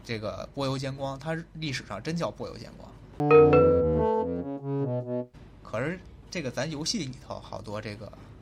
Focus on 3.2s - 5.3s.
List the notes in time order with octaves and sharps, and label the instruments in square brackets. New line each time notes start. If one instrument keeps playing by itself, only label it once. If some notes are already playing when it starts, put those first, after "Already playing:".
Already playing: [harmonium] D3
[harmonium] F2 [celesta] A#4
[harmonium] D#2 [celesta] B4
[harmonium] D#2
A3
F2
C#3
C#3
B2
B2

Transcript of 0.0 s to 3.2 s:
这个波油尖光，它历史上真叫波油尖光，